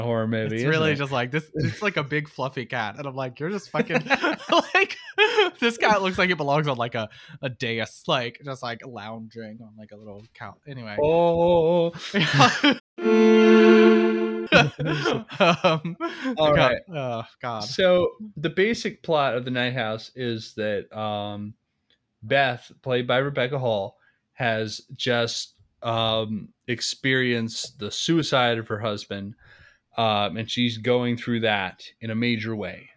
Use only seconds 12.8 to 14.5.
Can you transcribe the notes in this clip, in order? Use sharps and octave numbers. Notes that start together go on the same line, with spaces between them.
A3 F4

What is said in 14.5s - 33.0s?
um, All God, right. Oh God. So the basic plot of the Night House is that um, Beth, played by Rebecca Hall, has just um, experienced the suicide of her husband, um, and she's going through that in a major way.